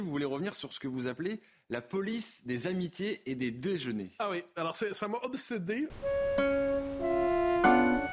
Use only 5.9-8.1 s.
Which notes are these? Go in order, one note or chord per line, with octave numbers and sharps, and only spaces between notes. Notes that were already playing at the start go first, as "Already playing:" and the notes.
C#5
C#4
F4 E5
B3 C#4 D4 A4 F#5